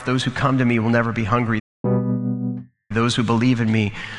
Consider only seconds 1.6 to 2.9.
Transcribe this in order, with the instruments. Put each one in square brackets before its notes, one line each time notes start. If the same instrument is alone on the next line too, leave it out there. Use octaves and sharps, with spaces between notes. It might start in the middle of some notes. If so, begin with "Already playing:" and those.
[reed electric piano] B2 G3 B3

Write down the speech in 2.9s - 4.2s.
Those who believe in me